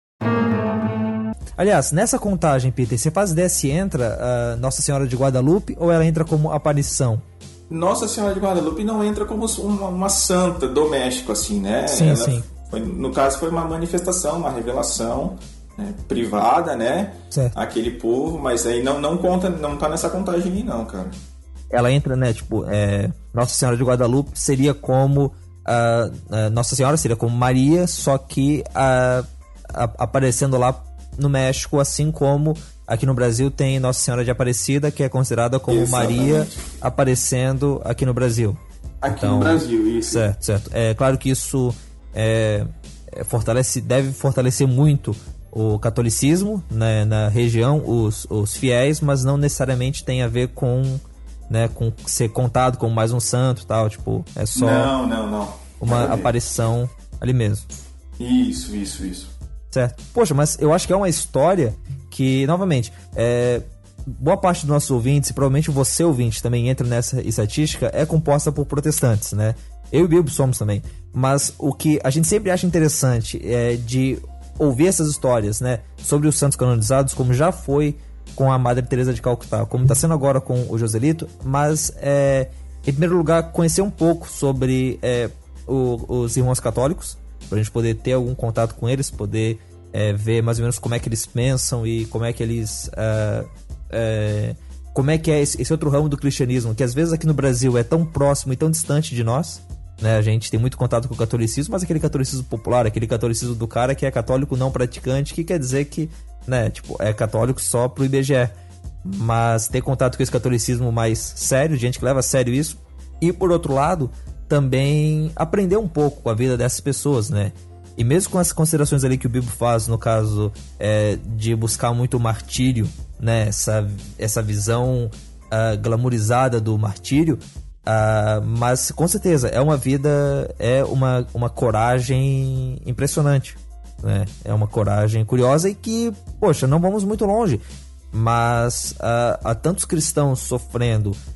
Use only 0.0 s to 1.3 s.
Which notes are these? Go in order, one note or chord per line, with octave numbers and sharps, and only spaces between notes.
A2 A#3
G#2
G#2 A3
G#2
A2 A3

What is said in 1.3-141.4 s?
aliás, nessa contagem, Peter, você faz ideia se entra a Nossa Senhora de Guadalupe ou ela entra como aparição? Nossa Senhora de Guadalupe não entra como uma, uma santa do México, assim, né? Sim, ela sim. Foi, no caso, foi uma manifestação, uma revelação né, privada, né? Certo. Aquele povo, mas aí não, não conta, não tá nessa contagem aí, não, cara. Ela entra, né? Tipo, é, Nossa Senhora de Guadalupe seria como. Uh, Nossa Senhora seria como Maria, só que uh, aparecendo lá no México, assim como aqui no Brasil tem Nossa Senhora de Aparecida, que é considerada como Exatamente. Maria aparecendo aqui no Brasil. Aqui então, no Brasil, isso. Certo, certo. É claro que isso é, é, fortalece, deve fortalecer muito o catolicismo né, na região, os, os fiéis, mas não necessariamente tem a ver com, né, com ser contado como mais um santo tal. Tipo, é só não, não, não. uma aparição ali mesmo. Isso, isso, isso. Certo. Poxa, mas eu acho que é uma história que, novamente, é, boa parte dos nossos ouvintes, e provavelmente você ouvinte também entra nessa estatística, é composta por protestantes, né? Eu e Bilbo somos também. Mas o que a gente sempre acha interessante é de ouvir essas histórias, né? Sobre os santos canonizados, como já foi com a Madre Teresa de Calcutá, como está sendo agora com o Joselito, mas é, em primeiro lugar conhecer um pouco sobre é, o, os irmãos católicos, para a gente poder ter algum contato com eles, poder é, ver mais ou menos como é que eles pensam e como é que eles. Uh, é, como é que é esse, esse, outro ramo do cristianismo, que às vezes aqui no Brasil é tão próximo e tão distante de nós. Né? A gente tem muito contato com o catolicismo, mas aquele catolicismo popular, aquele catolicismo do cara que é católico não praticante, que quer dizer que né, tipo, é católico só pro IBGE. Mas ter contato com esse catolicismo mais sério, gente que leva a sério isso. E por outro lado, também aprender um pouco com a vida dessas pessoas, né? E mesmo com as considerações ali que o Bibo faz, no caso é, de buscar muito o martírio, né? Essa, essa visão uh, glamourizada do martírio, uh, mas com certeza é uma vida, é uma, uma coragem impressionante. Né? É uma coragem curiosa e que, poxa, não vamos muito longe. Mas uh, há tantos cristãos sofrendo